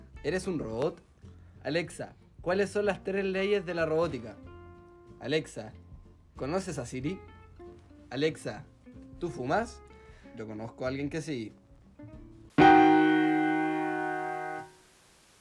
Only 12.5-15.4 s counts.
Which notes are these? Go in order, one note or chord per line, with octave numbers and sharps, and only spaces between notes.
D#3 F#4 G5